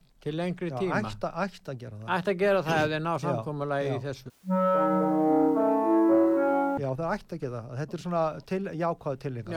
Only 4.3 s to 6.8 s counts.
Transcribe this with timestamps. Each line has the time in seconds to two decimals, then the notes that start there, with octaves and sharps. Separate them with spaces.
4.46 F#3
4.74 D#3
5.01 D#3
5.27 C#4
5.55 A3
5.82 E4
6.09 F#3
6.36 C#4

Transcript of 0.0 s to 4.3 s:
til lengri Já, tíma. ætti, að gera það Ætti að gera það ef þeir ná já, í þessu.